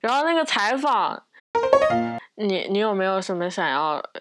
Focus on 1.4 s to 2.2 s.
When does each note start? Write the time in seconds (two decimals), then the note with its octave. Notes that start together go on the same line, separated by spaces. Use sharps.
1.55 A#4
1.63 C5
1.73 C#5
1.82 D#5
1.90 A#2 F5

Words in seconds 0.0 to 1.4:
然后那个采访，